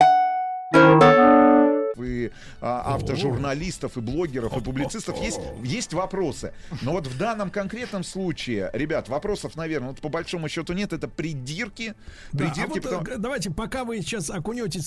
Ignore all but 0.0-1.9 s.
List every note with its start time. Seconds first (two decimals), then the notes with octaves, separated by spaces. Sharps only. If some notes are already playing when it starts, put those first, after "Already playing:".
0.01 F#5
0.74 D#3 C#4 E4 A#4 C5
1.01 B3 A4 C#5
1.16 B3 D4